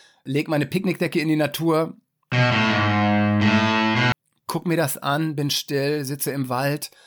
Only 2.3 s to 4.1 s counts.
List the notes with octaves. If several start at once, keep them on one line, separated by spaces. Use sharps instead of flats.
B2
A2
G#2
A2
B2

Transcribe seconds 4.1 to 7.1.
guck mir das an, bin still, sitze im Wald,